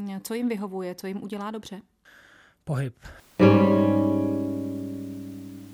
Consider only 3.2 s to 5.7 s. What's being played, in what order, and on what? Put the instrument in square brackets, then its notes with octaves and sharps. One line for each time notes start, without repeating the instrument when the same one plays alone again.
[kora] G#2 G3 C#4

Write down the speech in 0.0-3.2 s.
co jim vyhovuje, co jim udělá dobře? Pohyb,